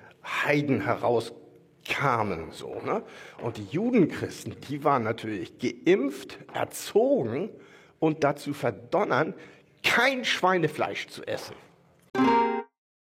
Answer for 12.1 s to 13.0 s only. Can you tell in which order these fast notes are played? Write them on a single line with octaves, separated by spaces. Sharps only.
G4 C4 G#4 A#3 A#4